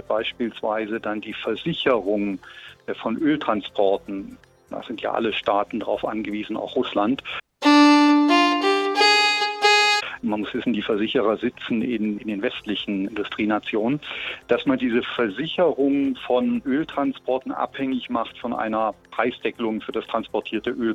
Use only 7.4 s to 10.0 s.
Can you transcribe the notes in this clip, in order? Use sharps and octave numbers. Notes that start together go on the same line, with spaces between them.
D4
F4
G4
G#4
G#4